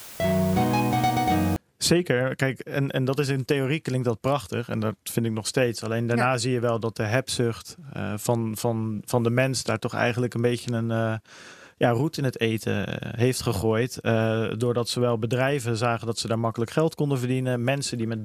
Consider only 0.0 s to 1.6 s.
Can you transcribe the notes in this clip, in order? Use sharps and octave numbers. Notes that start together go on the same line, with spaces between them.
F#2 D#3 F#3 E5
B2 G#3 B3 D#4 F#5
G#5
B2 A#3 D#4 F#5
F#5
F#5
F#2 E3 A#3 D#4 F#5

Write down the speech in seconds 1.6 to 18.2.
Zeker, kijk, en, en dat is in theorie klinkt dat prachtig en dat vind ik nog steeds. Alleen daarna Ja. zie je wel dat de hebzucht eh, van, van, van de mens daar toch eigenlijk een beetje een eh, ja, roet in het eten eh, heeft gegooid. Eh, doordat zowel bedrijven zagen dat ze daar makkelijk geld konden verdienen, mensen die met